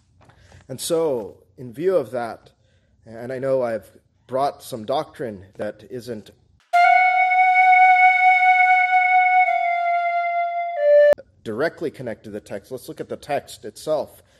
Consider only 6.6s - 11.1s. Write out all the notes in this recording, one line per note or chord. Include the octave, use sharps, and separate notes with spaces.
F5
F#5
F5
D5